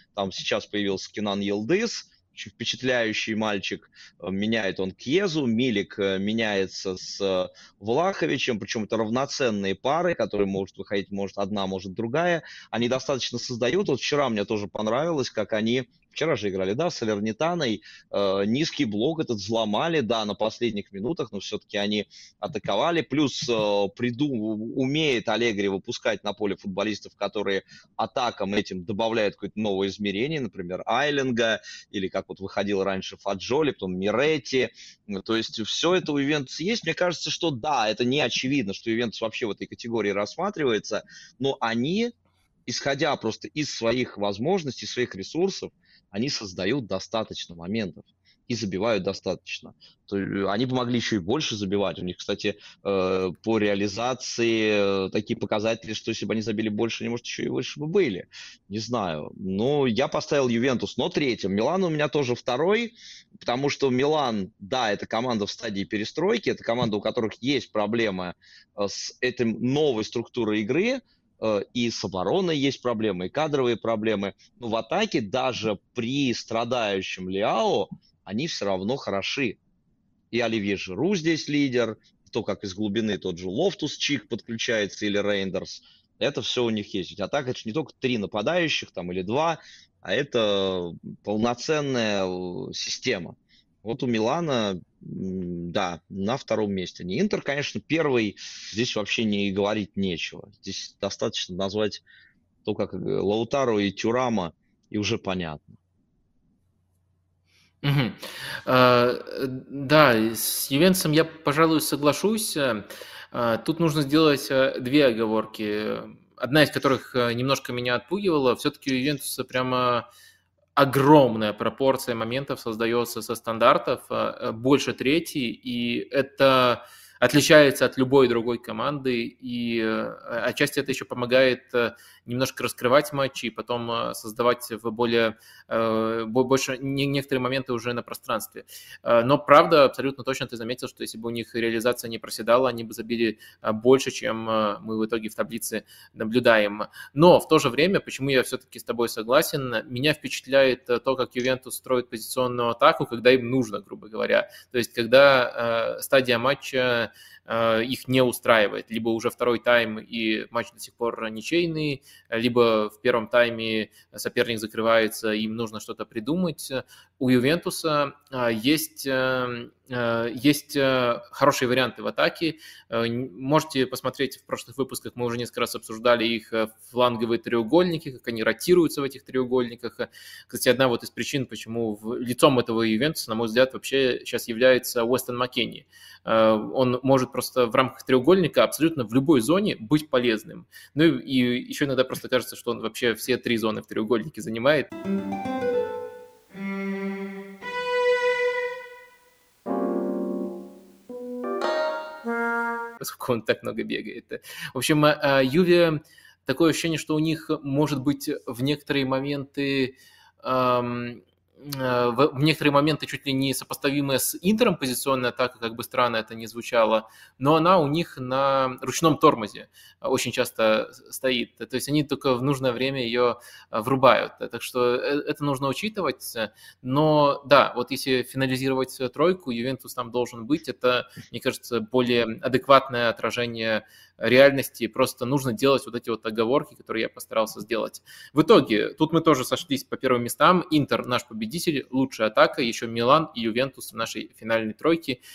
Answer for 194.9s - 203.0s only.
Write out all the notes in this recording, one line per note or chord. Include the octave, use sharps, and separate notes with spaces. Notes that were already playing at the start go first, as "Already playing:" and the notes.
E4
G3
D4
G5
C4
B4
A4
G3
B4
G3 A#3 C4 C#4 F4 F#4
B3
F4 G4 D5
C#4 D#4 F6
A#3